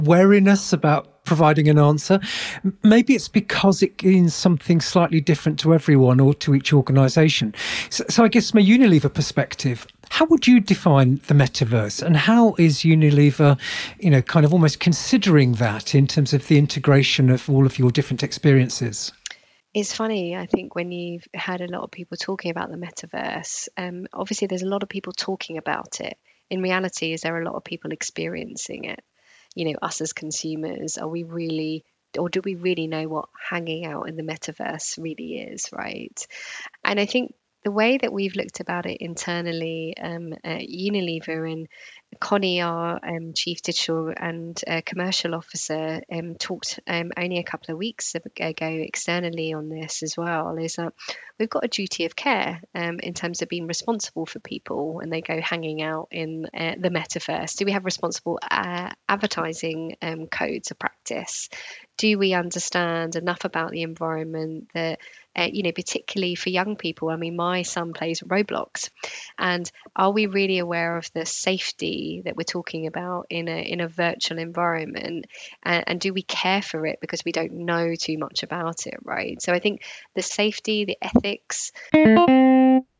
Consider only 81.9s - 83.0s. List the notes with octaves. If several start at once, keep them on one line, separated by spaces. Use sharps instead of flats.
D#4
A3
F4
C4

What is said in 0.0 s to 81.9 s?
wariness about providing an answer. Maybe it's because it means something slightly different to everyone or to each organisation. So, so, I guess from a Unilever perspective, how would you define the metaverse, and how is Unilever, you know, kind of almost considering that in terms of the integration of all of your different experiences? It's funny, I think, when you've had a lot of people talking about the metaverse, um, obviously there's a lot of people talking about it. In reality, is there a lot of people experiencing it? You know, us as consumers, are we really or do we really know what hanging out in the metaverse really is, right? And I think the way that we've looked about it internally um, at Unilever and Conny, our um, Chief Digital and uh, Commercial Officer, um, talked um, only a couple of weeks ago externally on this as well. Is that we've got a duty of care um, in terms of being responsible for people when they go hanging out in uh, the metaverse. Do we have responsible uh, advertising um, codes of practice? Do we understand enough about the environment that uh, you know, particularly for young people. I mean, my son plays Roblox, and are we really aware of the safety that we're talking about in a in a virtual environment, and, and do we care for it because we don't know too much about it, right? So I think the safety, the ethics